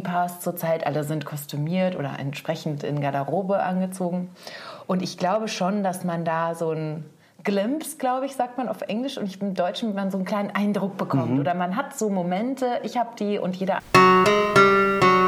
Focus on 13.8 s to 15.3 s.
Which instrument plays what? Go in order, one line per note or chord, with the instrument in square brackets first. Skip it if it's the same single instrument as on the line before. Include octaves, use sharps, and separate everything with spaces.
[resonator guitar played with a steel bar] F#3
G#3
G3
F#3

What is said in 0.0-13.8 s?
passt zur Zeit, alle sind kostümiert oder entsprechend in Garderobe angezogen. Und ich glaube schon, dass man da so ein Glimpse, glaube ich, sagt man auf Englisch und ich im Deutschen, man so einen kleinen Eindruck bekommt. Mhm. Oder man hat so Momente, ich habe die und jeder